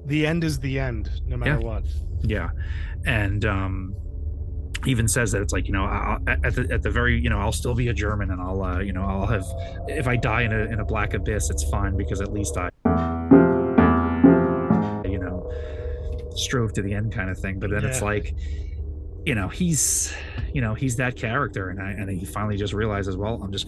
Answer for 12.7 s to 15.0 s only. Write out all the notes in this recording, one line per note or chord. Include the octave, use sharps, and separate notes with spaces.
E2
C3 F3
E2
C3 F3
G#2